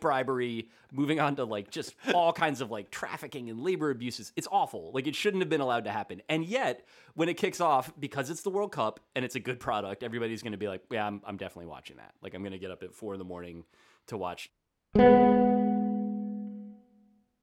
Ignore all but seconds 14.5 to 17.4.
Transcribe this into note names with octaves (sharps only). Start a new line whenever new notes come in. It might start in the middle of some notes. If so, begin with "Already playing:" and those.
G#3 B3